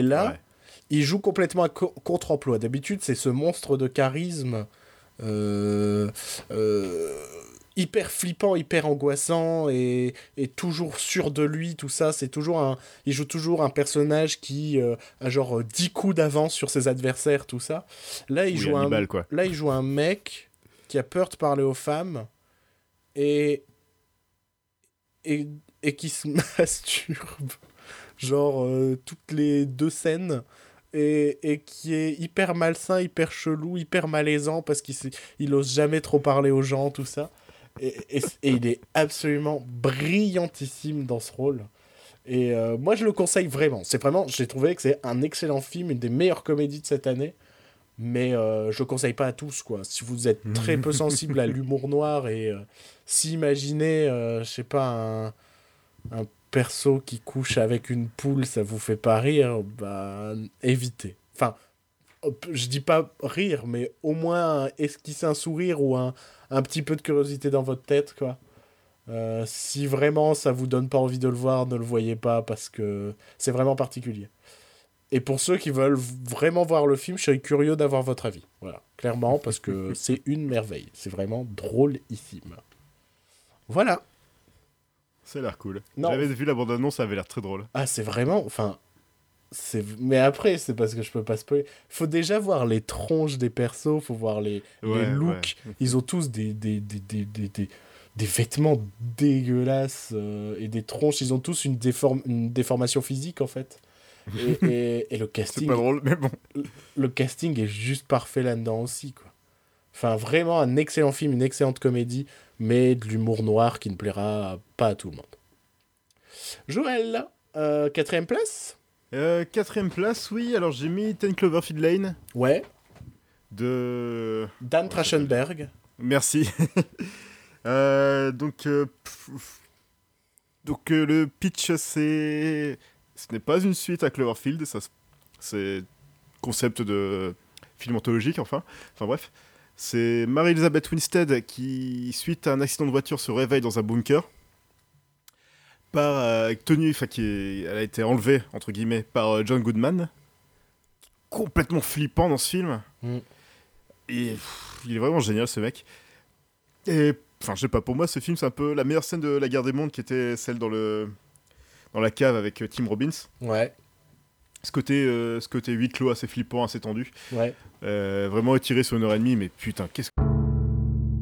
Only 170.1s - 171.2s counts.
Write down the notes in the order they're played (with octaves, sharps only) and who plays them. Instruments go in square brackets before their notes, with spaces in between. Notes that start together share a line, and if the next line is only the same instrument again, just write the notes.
[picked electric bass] C#2 A2